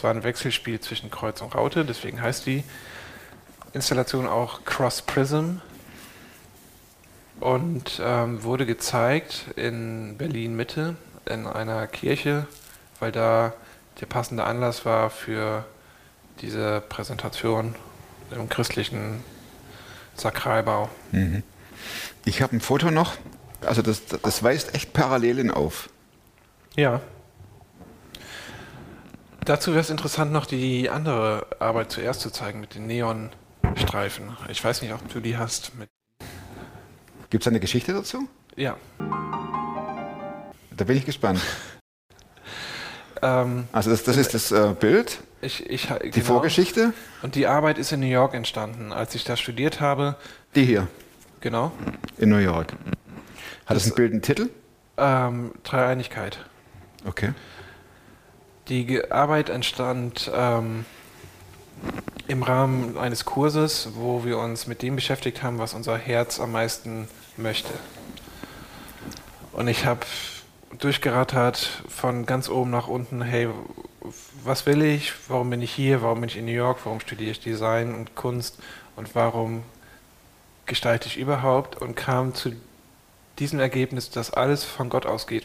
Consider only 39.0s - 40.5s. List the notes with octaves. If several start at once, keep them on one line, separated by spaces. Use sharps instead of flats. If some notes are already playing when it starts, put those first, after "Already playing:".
Already playing: D#2 D#3 G#3 D6 F6
C6 D#6
A#5 D6
G#5 C6
D#5 G5
G5
D5 F5
D5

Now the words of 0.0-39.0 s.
war ein Wechselspiel zwischen Kreuz und Raute, deswegen heißt die Installation auch Cross Prism und ähm, wurde gezeigt in Berlin Mitte in einer Kirche, weil da der passende Anlass war für diese Präsentation im christlichen Sakralbau. Ich habe ein Foto noch. Also das, das weist echt Parallelen auf. Ja. Dazu wäre es interessant, noch die andere Arbeit zuerst zu zeigen mit den Neonstreifen. Ich weiß nicht, ob du die hast. Gibt es eine Geschichte dazu? ja.